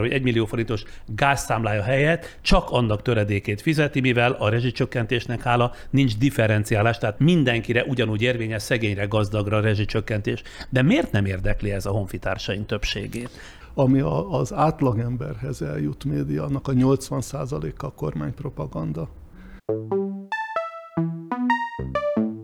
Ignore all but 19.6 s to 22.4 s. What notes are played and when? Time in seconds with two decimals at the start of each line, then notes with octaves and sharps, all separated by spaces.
19.69 A2
19.92 G3
20.32 A5
20.56 E5
20.97 E3
21.31 B3
21.50 A#5
21.79 C2
21.95 D5
22.17 A2